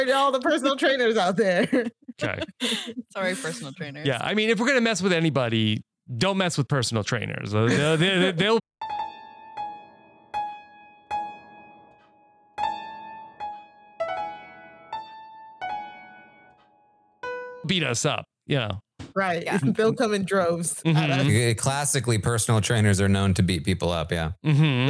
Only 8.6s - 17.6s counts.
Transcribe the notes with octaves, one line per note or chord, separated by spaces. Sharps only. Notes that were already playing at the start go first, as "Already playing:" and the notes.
A5
G#5
A5
G#5
G#5
G#5
G#5
A5
G#5
E5
F#5
G#5
A5
F#5
G#5
B4